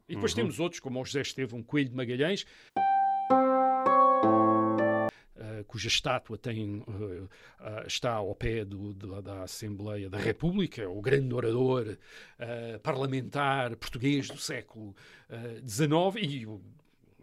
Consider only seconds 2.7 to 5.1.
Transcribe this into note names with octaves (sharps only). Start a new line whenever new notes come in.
G5
C4
C#5
A2
D5